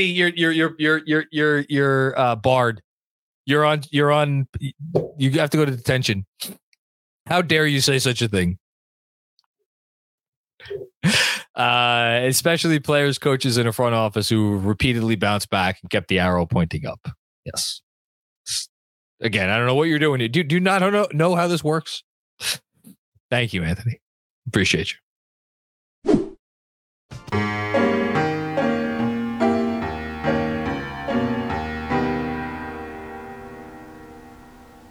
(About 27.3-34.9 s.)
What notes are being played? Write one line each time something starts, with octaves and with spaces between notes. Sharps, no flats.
G#2
G3 A#3 C#4
D#3
A#3 C#4
A#2
A#3 E4 G4
D#2
D#3 A#3 C#4
C#2
B2 A#3 C#4
D#2
D#3 G3 B3